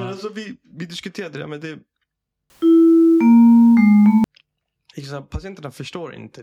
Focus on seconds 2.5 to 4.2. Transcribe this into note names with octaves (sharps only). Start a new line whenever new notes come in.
E4
A#3
G#3
A3